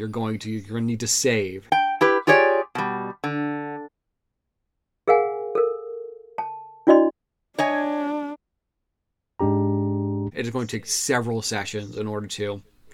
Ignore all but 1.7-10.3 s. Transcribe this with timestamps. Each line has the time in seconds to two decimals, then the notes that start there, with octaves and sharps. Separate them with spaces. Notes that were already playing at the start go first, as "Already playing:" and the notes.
1.72 G5
2.01 E4 G4 B4
2.27 F4 G4 G#4 C#5 D5
2.75 B2 G3
3.24 D3
5.08 G#4 A#4 F5 F#5 G#5
5.55 A4 A#4
6.38 A5
6.87 D4 E4 F#4 D5 D#5 C6
7.59 D4 C#5 D#5 G#5
9.40 G#2 G#3 D4 G4 A#5